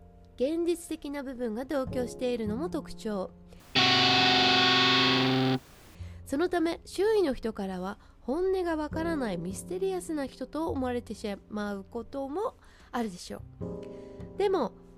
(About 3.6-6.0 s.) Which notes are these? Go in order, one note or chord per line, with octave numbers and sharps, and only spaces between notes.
C3 F#4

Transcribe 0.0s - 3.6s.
現実的な部分が同居しているのも特徴。